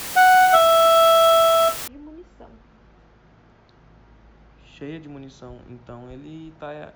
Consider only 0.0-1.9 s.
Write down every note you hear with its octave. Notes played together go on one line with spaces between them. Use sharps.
F#5
E5